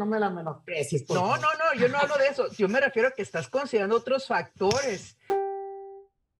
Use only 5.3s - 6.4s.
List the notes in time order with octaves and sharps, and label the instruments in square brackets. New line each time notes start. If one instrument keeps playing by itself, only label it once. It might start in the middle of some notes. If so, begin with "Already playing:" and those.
Already playing: [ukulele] G4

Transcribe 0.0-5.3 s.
No me la menosprecies. No, no, no, yo no hablo de eso. Yo me refiero a que estás considerando otros factores.